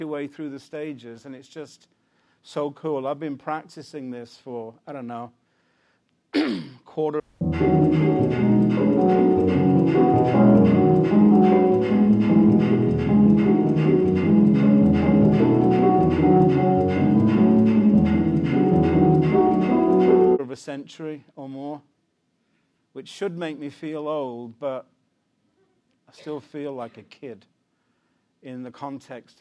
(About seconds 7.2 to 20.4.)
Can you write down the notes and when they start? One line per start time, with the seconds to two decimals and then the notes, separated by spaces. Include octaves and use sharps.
7.41 E2
7.60 D#3 F#3 C#4 F#4
7.80 D#3
7.99 A3 C#4 F#4
8.19 B2
8.38 G#3 D#4
8.58 E3
8.77 A3 C#4 G#4 B4
8.97 F#3
9.16 B3 D#4 A4
9.36 F#2
9.55 C#3 F#3 C#4
9.75 E3
9.94 B3 F#4
10.13 B2
10.33 G#3 C#4 E4
10.53 F#2
10.72 D#3 F#3
10.91 E3
11.11 G#3 D#4
11.31 F#3
11.50 C#4 F#4 B4
11.70 A2
11.90 G#3 B3
12.09 A2
12.28 E3 G#3 D#4
12.48 B2
12.68 A3 E4 G#4
12.87 E2
13.06 C#3 G#3
13.25 E3
13.45 A3 D#4 F#4
13.65 D#3
13.84 F#3 B3 F#4
14.03 F#2
14.23 E3 G#3
14.43 C#3
14.62 G#3 C#4
14.81 E2
15.02 D#3 G#3 C#4
15.21 B2
15.39 A3 E4 A4
15.60 F#3
15.79 B3 D#4 F#4
15.99 E2
16.17 D#3
16.23 F#3
16.37 C#3
16.57 F#3 C#4
16.77 F#2
16.96 C#3 G#3 B3 D#4
17.16 A2
17.34 F#3 A3 C#4
17.54 A2
17.73 G#3 C#4 E4
17.93 E2
18.13 D#3 A3 E4
18.33 C#3
18.52 F#3 B3 D#4 G#4
18.72 E2
18.91 D#3 F#3
19.10 D#3
19.30 A3 D#4 F#4
19.49 F#3
19.69 B3 E4
19.88 F#3
20.07 B3 F#4 A4